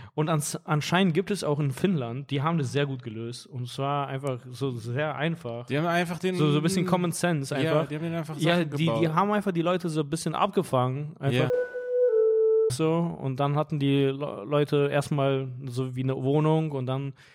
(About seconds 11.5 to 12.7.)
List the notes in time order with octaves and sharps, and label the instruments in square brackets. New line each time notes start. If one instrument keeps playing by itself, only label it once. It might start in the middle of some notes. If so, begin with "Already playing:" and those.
Already playing: [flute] B4
B4
A4